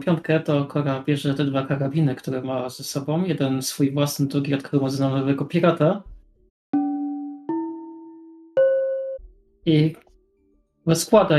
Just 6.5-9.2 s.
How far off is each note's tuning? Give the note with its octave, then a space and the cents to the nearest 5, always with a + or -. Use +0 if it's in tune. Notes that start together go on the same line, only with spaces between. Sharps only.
D4 -35
E4 -15
C5 +35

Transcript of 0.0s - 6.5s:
piątkę, to Kora bierze te dwa karabiny, które ma ze sobą. Jeden swój własny, drugi od kromozynowego pirata.